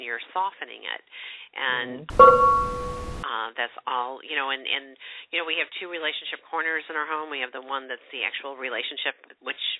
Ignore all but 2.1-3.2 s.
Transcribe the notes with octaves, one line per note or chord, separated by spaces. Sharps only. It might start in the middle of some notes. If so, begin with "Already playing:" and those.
B4 C#6